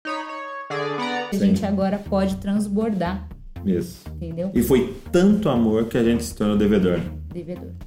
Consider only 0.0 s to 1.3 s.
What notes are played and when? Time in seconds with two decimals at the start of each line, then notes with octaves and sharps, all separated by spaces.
0.05 D#4 C#5 B5
0.29 C#5
0.70 D3 G#4 D5
0.98 B3 D5 F#5 A#5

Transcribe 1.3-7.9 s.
a gente agora pode transbordar. Isso. Entendeu? E foi tanto amor que a gente se tornou devedor. Devedor